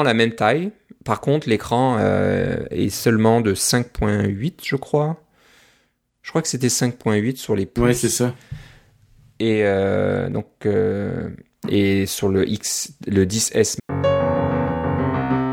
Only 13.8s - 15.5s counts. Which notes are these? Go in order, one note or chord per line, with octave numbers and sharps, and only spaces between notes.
F#1
F#1 C#5
E2
F#1
E2
E2
F#1
C3
C2
C3